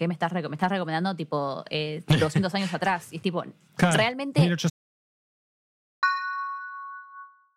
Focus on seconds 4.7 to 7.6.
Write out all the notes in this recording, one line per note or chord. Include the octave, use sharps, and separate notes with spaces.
C#6 F#6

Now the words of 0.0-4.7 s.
¿qué me estás, me estás recomendando tipo 200 eh, años atrás? Y es tipo, realmente